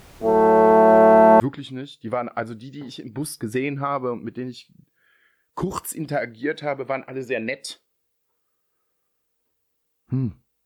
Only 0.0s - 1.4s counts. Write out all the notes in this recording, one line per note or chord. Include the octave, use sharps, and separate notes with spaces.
A2 F#3 A3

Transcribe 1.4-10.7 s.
wirklich nicht. Die waren also die, die ich im Bus gesehen habe und mit denen ich kurz interagiert habe, waren alle sehr nett. Hm,